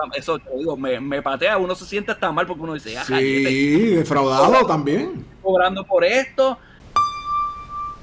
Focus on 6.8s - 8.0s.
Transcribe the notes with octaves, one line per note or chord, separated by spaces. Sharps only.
D6